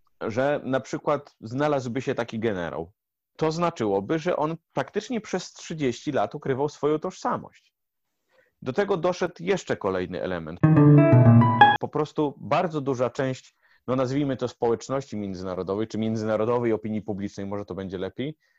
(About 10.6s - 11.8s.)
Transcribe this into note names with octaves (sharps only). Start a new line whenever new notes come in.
D#3
D3
E4
B2
A#2
B5
G#5